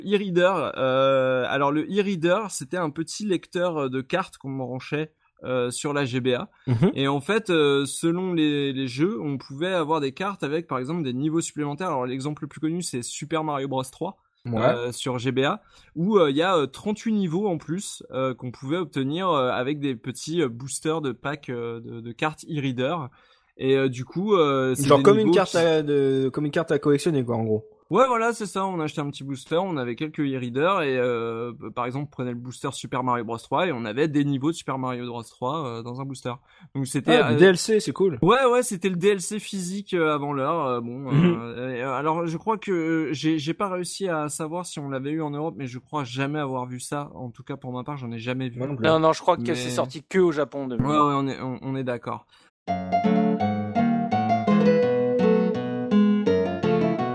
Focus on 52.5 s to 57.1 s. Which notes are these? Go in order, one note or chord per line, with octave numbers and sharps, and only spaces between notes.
F#2 F5
F5
D3 F#3 A3
F5
G#2 F#5
D#3 G3 A#3 F5
A2 F#5
F5
E3 G#3 C5
A#4
B4
B2
F#3 A3
B2
G#3
F#2 A#4
F4
C#3 F3 A3 F4
E4
B2 F#4